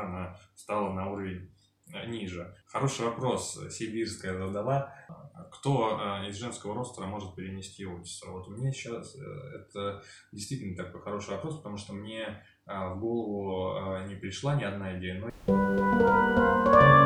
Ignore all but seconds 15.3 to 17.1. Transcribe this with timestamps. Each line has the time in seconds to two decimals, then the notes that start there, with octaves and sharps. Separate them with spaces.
15.48 G3 B4
15.78 B4
15.93 A#3
16.00 A#4
16.07 B4
16.37 A#3 C5
16.66 C#5
16.73 D5
16.81 C#3 C#5